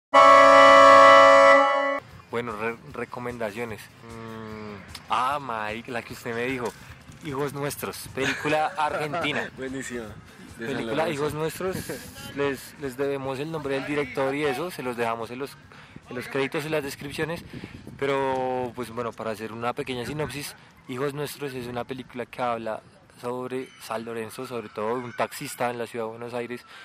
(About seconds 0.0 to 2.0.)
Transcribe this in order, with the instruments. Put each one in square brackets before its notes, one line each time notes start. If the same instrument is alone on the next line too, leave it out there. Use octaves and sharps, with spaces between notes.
[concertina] C#4 C#5 D5 E5 B5